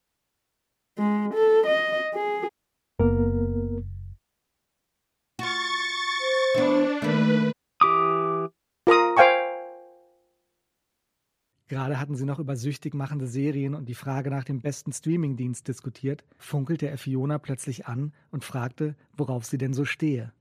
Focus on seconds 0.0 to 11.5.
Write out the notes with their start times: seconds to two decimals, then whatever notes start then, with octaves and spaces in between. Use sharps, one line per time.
0.98 G#3
1.34 A4
1.67 D#5
2.14 G#4
3.00 F#1 A#3 B3 A#4
5.39 F4 F#4 C#6 A6
6.21 C5
6.54 E3 B3 D4
7.02 D#3 A3 A#3 B4
7.81 E3 G4 D6 D#6
8.87 F4 A#4 A#5 D#6
9.17 C5 F5 G5 G#5 C#6